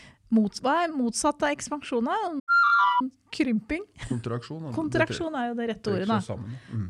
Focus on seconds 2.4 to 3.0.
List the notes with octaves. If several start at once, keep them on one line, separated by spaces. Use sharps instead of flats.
F6
D6
B5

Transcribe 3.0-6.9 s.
Krymping? Kontraksjon. Kontraksjon er jo det rette ordet, da. Mm.